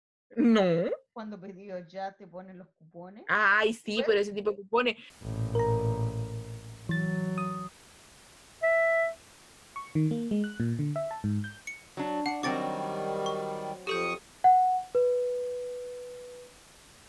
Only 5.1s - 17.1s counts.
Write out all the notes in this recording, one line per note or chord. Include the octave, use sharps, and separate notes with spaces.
A1 A#2
A#4 A#5
E3 F#3 A6
D#6
E5
C#6
D#3
A#3
G#3
F#6
A#2
D3
E5
A5
G#2
G6
C#7
F#3 D4
D4 F#5 C#7
D#3 F#3 G3 C4 F#4 D6 A6 D7
C#6
F2 G4 A4 C#6 D#6 G6
F#5
B4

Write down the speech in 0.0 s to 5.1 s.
No. Cuando pedido ya te ponen los cupones. Ay, sí, pero ese tipo de cupones.